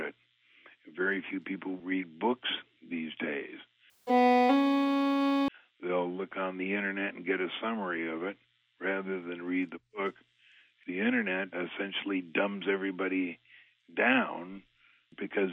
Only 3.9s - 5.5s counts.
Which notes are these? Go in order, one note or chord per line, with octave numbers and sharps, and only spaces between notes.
B3
C#4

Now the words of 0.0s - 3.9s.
it. Very few people read books these days.